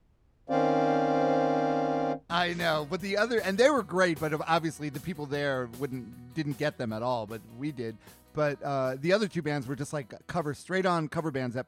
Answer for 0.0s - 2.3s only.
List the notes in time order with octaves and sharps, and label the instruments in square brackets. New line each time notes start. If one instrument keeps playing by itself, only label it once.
[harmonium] D#3 C4 C#4 C5 D5 F5